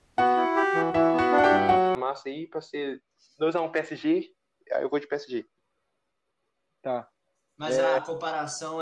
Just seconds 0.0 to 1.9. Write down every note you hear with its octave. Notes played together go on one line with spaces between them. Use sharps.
B3 F#4 F#5
E4
G4
E3
E3 E4 E5
B3
F#4 F#5
D4
F#5
G4 G5
G2
F#3 F#4 F#5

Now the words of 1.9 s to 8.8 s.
massa aí pra ser 2x1 PSG. Aí eu vou de PSG. Tá. Mas é... a comparação